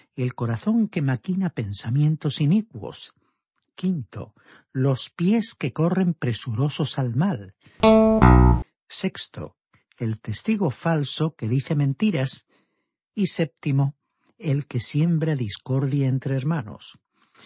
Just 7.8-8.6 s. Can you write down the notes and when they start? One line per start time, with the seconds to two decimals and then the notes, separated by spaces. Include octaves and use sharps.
7.83 A3
8.22 B1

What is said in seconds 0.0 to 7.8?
el corazón que maquina pensamientos inicuos. Quinto, los pies que corren presurosos al mal.